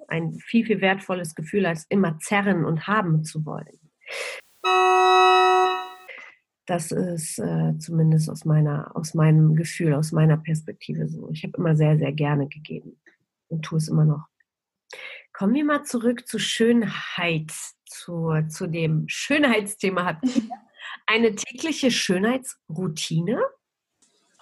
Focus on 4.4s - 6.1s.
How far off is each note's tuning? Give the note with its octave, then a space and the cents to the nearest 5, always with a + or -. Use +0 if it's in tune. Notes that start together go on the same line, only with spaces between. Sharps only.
F#4 +0 B5 -40 E6 -35